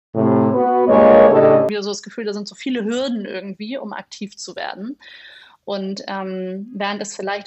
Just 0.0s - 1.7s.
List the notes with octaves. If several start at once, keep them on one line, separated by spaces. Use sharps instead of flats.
A2 C3
B3 F#4 B4
G2 A#2 G#3 A#3 C#5 D#5
A2 C#3 D4 G4 A4 D#5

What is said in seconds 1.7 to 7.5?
wieder so das Gefühl, da sind so viele Hürden irgendwie, um aktiv zu werden. Und ähm, während es vielleicht